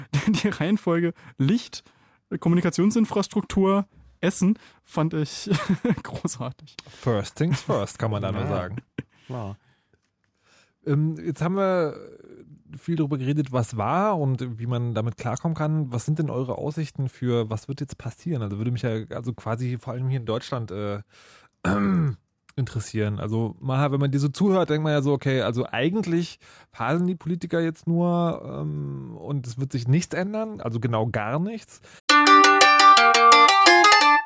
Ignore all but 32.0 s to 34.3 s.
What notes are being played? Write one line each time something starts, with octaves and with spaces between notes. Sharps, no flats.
D4
G4
D4
D4 G5
G4
A#3
A#3
D4
G4
F4 G#5
G#4
A5
D4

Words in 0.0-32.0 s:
die Reihenfolge Licht, Kommunikationsinfrastruktur, Essen fand ich großartig. First things first, kann man da nur Ja. sagen. Klar. Ähm, jetzt haben wir viel darüber geredet, was war und wie man damit klarkommen kann. Was sind denn eure Aussichten für, was wird jetzt passieren? Also würde mich ja also quasi vor allem hier in Deutschland äh, interessieren. Also mal, wenn man dir so zuhört, denkt man ja so, okay, also eigentlich faseln die Politiker jetzt nur ähm, und es wird sich nichts ändern, also genau gar nichts.